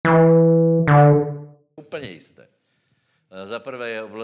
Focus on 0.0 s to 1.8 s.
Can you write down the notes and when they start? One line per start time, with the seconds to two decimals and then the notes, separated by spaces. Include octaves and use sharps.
0.05 E3
0.88 D3